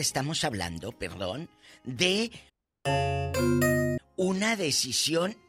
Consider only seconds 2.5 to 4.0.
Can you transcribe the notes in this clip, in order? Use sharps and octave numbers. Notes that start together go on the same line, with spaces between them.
F2 C#3 A5
C#3 B3 F4 C5
D#5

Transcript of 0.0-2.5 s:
estamos hablando, perdón, de